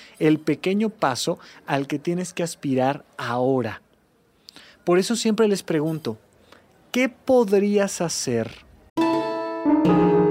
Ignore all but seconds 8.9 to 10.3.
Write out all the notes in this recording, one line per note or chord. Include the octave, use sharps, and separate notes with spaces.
E4 A5
A4
D4 D#4
D#3 F3 G#4